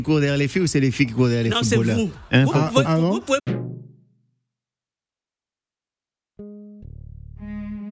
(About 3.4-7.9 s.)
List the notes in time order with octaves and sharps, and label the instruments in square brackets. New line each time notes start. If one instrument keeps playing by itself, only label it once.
[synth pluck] B2 D3 F3 F#3 G#3
[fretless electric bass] G#3
D1
[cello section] G#3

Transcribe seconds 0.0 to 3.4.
courent derrière les filles ou c'est les filles qui courent derrière les non, c'est footballeurs vous. Hein vous, Ah, pouvez, ah non vous pouvez